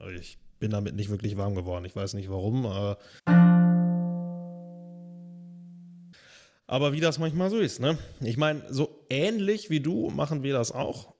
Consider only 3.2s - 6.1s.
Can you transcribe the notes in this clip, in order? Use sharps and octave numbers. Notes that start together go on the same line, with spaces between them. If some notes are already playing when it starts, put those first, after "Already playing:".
F3 D4 F#6 A#6